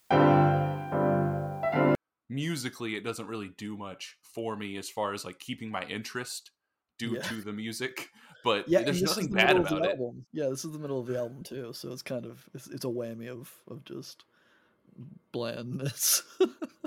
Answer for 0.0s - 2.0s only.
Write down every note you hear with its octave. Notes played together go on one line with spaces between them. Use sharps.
G2 D3 G3 C4 F4 G5
G2 D3 G3 C4 F4
E5
D3 G3 C4 F4 F5